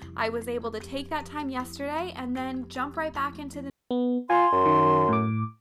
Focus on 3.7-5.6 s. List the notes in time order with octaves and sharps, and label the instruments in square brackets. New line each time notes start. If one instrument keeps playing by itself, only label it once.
[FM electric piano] B3
[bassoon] F4 [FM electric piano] G#5 [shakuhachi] C6
[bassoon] F#2
[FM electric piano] D#3
A2 D6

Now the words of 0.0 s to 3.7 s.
I was able to take that time yesterday and then jump right back into the